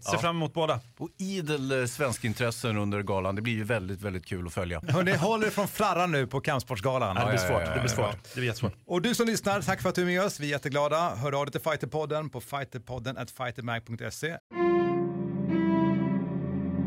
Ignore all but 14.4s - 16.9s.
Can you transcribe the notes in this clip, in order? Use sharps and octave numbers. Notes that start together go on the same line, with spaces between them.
F2 C#3 G3 F4
E4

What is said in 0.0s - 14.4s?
Ser ja. fram emot båda. Och idel eh, svenskintressen under galan. Det blir ju väldigt, väldigt kul att följa. Hörrni, håll er från flarran nu på Kampsportsgalan. Ja, det blir svårt, det blir ja, svårt. Det blir jättesvårt. Och du som lyssnar, tack för att du är med oss. Vi är jätteglada. Hör av dig till Fighterpodden på fighterpodden at fightermag.se.